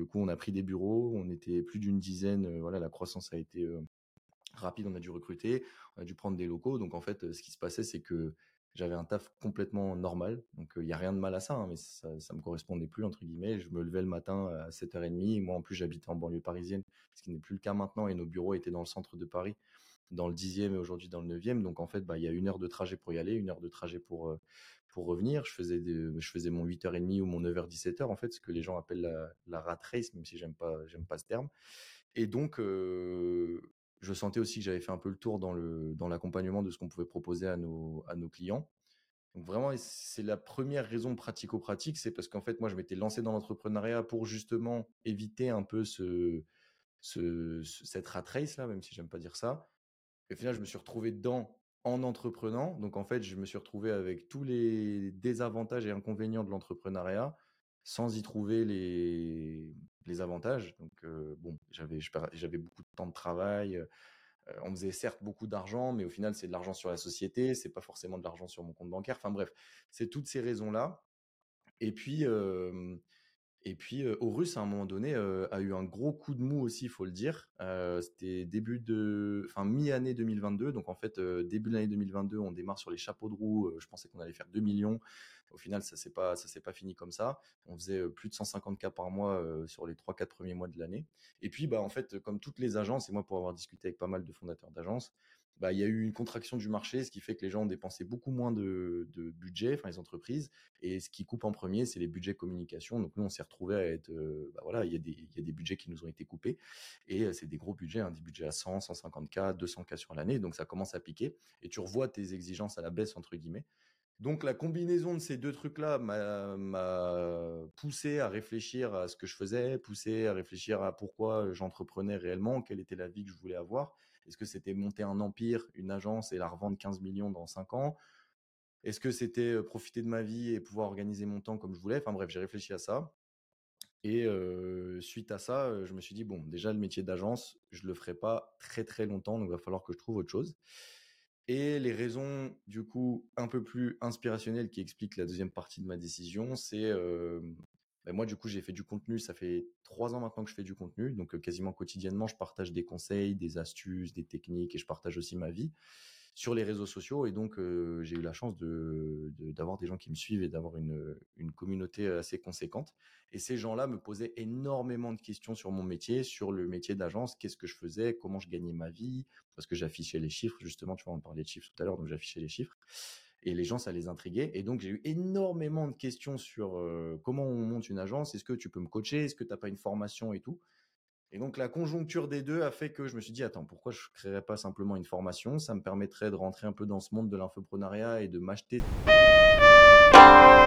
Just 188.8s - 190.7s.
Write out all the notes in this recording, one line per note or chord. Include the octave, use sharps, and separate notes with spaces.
D#5
D5
D3 G3 C4 C5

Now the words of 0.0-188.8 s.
le coup, on a pris des bureaux, on était plus d'une dizaine. voilà, la croissance a été rapide, on a dû recruter, on a dû prendre des locaux. Donc en fait, ce qui se passait, c'est que j'avais un taf complètement normal. Donc il y a rien de mal à ça, hein, mais ça, ça me correspondait plus entre guillemets. Je me levais le matin à 7h30. Moi en plus j'habitais en banlieue parisienne, ce qui n'est plus le cas maintenant, et nos bureaux étaient dans le centre de Paris dans le dixième et aujourd'hui dans le neuvième. Donc en fait, bah, il y a une heure de trajet pour y aller, une heure de trajet pour euh, pour revenir. Je faisais je faisais mon 8h30 ou mon 9h 17h en fait, ce que les gens appellent la, la rat race, même si j'aime pas j'aime pas ce terme. Et donc euh, je sentais aussi que j'avais fait un peu le tour dans le dans l'accompagnement de ce qu'on pouvait proposer à nos à nos clients. Donc vraiment, c'est la première raison pratico-pratique, c'est parce qu'en fait, moi, je m'étais lancé dans l'entrepreneuriat pour justement éviter un peu ce, ce, cette rat race là, même si j'aime pas dire ça, et au final, je me suis retrouvé dedans en entreprenant. Donc, en fait, je me suis retrouvé avec tous les désavantages et inconvénients de l'entrepreneuriat sans y trouver les, les avantages. Donc, euh, bon, j'avais, j'avais beaucoup de temps de travail. Euh, on faisait certes beaucoup d'argent, mais au final, c'est de l'argent sur la société. C'est pas forcément de l'argent sur mon compte bancaire. Enfin, bref, c'est toutes ces raisons-là. Et puis, euh, et puis euh, Horus à un moment donné euh, a eu un gros coup de mou aussi, il faut le dire. Euh, c'était début de, enfin mi-année 2022. Donc en fait début de l'année 2022, on démarre sur les chapeaux de roue. je pensais qu'on allait faire 2 millions. Au final, ça s'est pas, ça s'est pas fini comme ça. On faisait plus de 150 cas par mois sur les 3-4 premiers mois de l'année. Et puis bah en fait, comme toutes les agences, et moi pour avoir discuté avec pas mal de fondateurs d'agences, bah, il y a eu une contraction du marché, ce qui fait que les gens ont dépensé beaucoup moins de, de budget, enfin les entreprises, et ce qui coupe en premier, c'est les budgets communication. Donc nous, on s'est retrouvé à être, euh, bah, voilà, il y a des, il y a des budgets qui nous ont été coupés, et euh, c'est des gros budgets, hein, des budgets à 100, 150 k, 200 k sur l'année, donc ça commence à piquer, et tu revois tes exigences à la baisse entre guillemets. Donc la combinaison de ces deux trucs-là m'a poussé à réfléchir à ce que je faisais, poussé à réfléchir à pourquoi j'entreprenais réellement, quelle était la vie que je voulais avoir. Est-ce que c'était monter un empire, une agence et la revendre 15 millions dans 5 ans? Est-ce que c'était euh, profiter de ma vie et pouvoir organiser mon temps comme je voulais? Enfin bref, j'ai réfléchi à ça. Et euh, suite à ça, euh, je me suis dit, bon, déjà le métier d'agence, je le ferai pas très très longtemps, donc il va falloir que je trouve autre chose. Et les raisons, du coup, un peu plus inspirationnelles qui expliquent la deuxième partie de ma décision, c'est ben moi, du coup, j'ai fait du contenu. Ça fait trois ans maintenant que je fais du contenu, donc euh, quasiment quotidiennement, je partage des conseils, des astuces, des techniques, et je partage aussi ma vie sur les réseaux sociaux. Et donc, euh, j'ai eu la chance de, d'avoir des gens qui me suivent et d'avoir une, une communauté assez conséquente. Et ces gens-là me posaient énormément de questions sur mon métier, sur le métier d'agence, qu'est-ce que je faisais, comment je gagnais ma vie, parce que j'affichais les chiffres, justement, tu vois, on parlait de chiffres tout à l'heure, donc j'affichais les chiffres. Et les gens, ça les intriguait. Et donc, j'ai eu énormément de questions sur euh, comment on monte une agence, est-ce que tu peux me coacher, est-ce que tu n'as pas une formation et tout? Et donc la conjoncture des deux a fait que je me suis dit attends pourquoi je créerais pas simplement une formation? Ça me permettrait de rentrer un peu dans ce monde de l'infoprenariat et de m'acheter